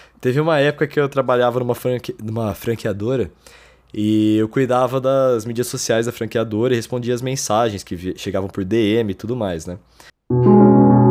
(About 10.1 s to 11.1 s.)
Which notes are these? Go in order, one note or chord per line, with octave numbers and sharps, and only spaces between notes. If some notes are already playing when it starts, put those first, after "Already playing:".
B2
G#3
C#4
B2
B2